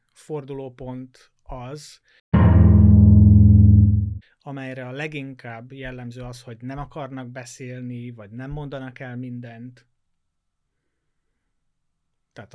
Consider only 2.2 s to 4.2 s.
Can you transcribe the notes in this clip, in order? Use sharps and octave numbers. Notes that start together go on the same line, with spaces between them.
E2 G#2 G3 G#3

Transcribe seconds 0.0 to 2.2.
fordulópont az,